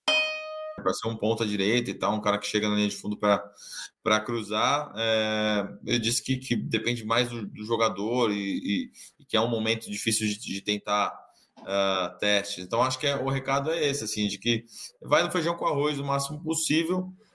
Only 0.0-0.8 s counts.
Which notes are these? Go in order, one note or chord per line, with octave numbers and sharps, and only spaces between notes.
D#5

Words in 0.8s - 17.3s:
Para ser um ponta direita e tal, um cara que chega na linha de fundo para cruzar. É, eu disse que, que depende mais do, do jogador e, e, e, que é um momento difícil de, de tentar uh, testes. Então, acho que é, o recado é esse, assim, de que vai no feijão com arroz o máximo possível.